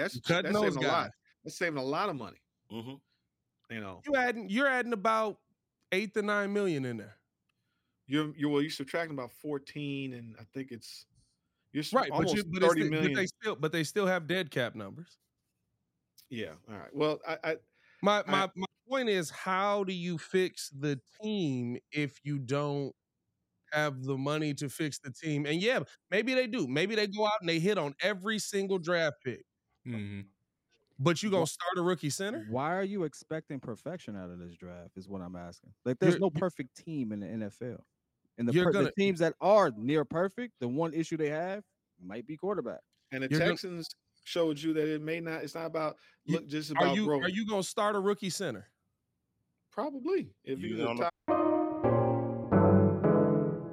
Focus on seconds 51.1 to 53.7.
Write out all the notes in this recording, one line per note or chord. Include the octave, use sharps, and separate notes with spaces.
D#4 F4 D5 D#5
A#2 C#4 G4 C5 D5
G2 D3 E3 F#3
D3 E3 G#3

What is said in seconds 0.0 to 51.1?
That's Cutting that's those saving a lot. That's saving a lot of money. hmm You know, You adding you're adding about eight to nine million in there. you're you're well, you're subtracting about 14, and I think it's you're s- Right, but you but, it's the- million. but they still but they still have dead cap numbers. yeah. All right. Well, I, I My my I- my point is how do you fix the team if you don't have the money to fix the team? And yeah, maybe they do. Maybe they go out and they hit on every single draft pick. Mhm. But you gonna start a rookie center? Why are you expecting perfection out of this draft? Is what I'm asking. Like, there's You're- no perfect team in the NFL. And the, You're per- gonna- teams that are near perfect, the one issue they have might be quarterback. and the You're gonna- Texans showed you that it may not. It's not about You- look just about Are you growth. are you gonna start a rookie center? probably if You you're don't the know.